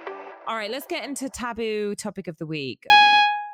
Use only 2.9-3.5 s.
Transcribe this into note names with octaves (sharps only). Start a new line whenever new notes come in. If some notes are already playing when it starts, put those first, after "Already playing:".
Already playing: G#5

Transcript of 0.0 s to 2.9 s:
All right, let's get into taboo topic of the week.